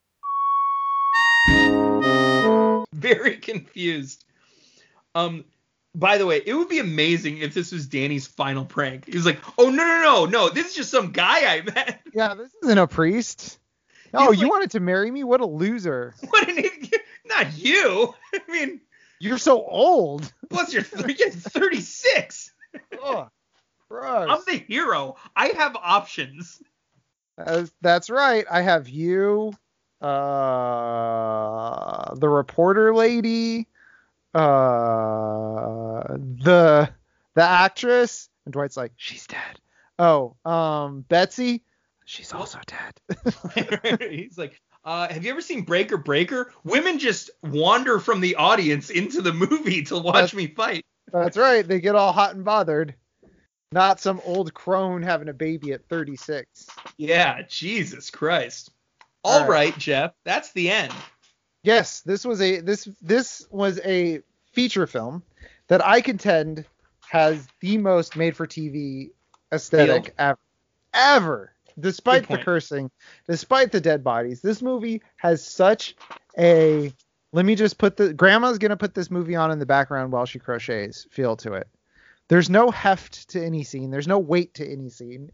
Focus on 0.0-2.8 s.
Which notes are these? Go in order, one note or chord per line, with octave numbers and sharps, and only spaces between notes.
C#6
A#5
G#2 C#4 D#4
C3 D#5
A3 B4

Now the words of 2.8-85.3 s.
very confused. Um, by the way, it would be amazing if this was Danny's final prank. He was like, "Oh no, no, no, no! This is just some guy I met." Yeah, this isn't a priest. Oh, He's you like- wanted to marry me? What a loser. What an idiot! Not you. I mean, You're so old. plus you're, you're 36. Ugh, gross. I'm the hero. I have options. That's right. I have you, uh, the reporter lady, uh, the the actress, and Dwight's like, she's dead. Oh, um, Betsy, she's also dead. He's like, uh, have you ever seen Breaker Breaker? Women just wander from the audience into the movie to watch That's- me fight. that's right. They get all hot and bothered. Not some old crone having a baby at 36. Yeah, Jesus Christ. All All right. right, Jeff, that's the end. Yes, this was a this this was a feature film that I contend has the most made for TV aesthetic Feel. ever. Ever. Despite the cursing, despite the dead bodies, this movie has such a let me just put the grandma's gonna put this movie on in the background while she crochets feel to it. There's no heft to any scene. There's no weight to any scene.